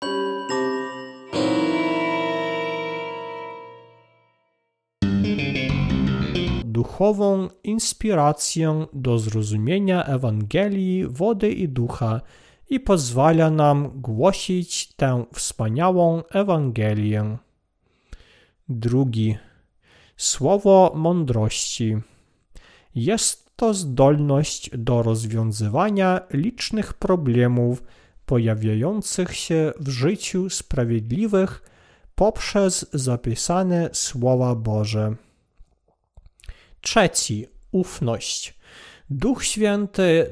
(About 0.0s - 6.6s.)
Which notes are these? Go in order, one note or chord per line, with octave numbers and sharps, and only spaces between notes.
G3 C#4 B5 G6 F#7
C3 C5 A5 D6 A#6 F7
A#2 E3 F#3 C4 D#4 E4 A#4
G2
G#3
C#3
C3
F#1
C2
C2
D2
F3
B1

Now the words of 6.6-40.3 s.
duchową inspirację do zrozumienia Ewangelii wody i ducha i pozwala nam głosić tę wspaniałą Ewangelię. Drugi. Słowo mądrości. Jest to zdolność do rozwiązywania licznych problemów pojawiających się w życiu sprawiedliwych poprzez zapisane słowa Boże. Trzeci. Ufność. Duch Święty